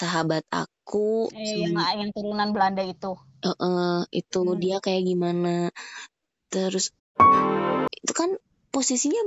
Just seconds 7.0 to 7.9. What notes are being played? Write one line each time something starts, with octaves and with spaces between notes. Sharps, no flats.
D#3 G3 C4 F4 A4 C#6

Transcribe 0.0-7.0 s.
sahabat aku Eh, yang yang turunan Belanda itu. eh, eh, itu Hmm. dia kayak gimana terus